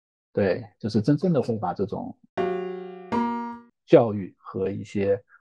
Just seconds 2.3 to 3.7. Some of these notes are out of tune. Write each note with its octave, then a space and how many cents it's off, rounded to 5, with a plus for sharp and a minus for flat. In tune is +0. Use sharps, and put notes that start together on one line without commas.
F#3 -20 G4 +0 F5 +0
A#3 +20 B5 -30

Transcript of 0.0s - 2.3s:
对，就是真正的会把这种